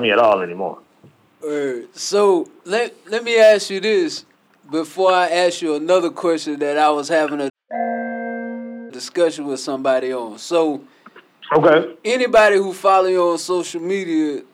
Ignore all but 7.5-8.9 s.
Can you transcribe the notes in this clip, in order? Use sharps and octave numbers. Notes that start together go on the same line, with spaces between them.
A#3 C5 D#5 F5 F#5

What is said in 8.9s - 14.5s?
discussion with somebody on. So, okay, anybody who follow you on social media,